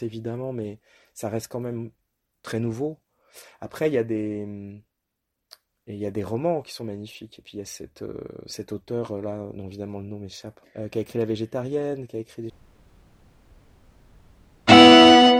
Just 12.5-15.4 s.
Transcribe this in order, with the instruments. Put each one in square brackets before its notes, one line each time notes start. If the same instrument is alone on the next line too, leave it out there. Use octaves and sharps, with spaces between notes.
[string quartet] B3 [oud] E4 E5 [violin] F#5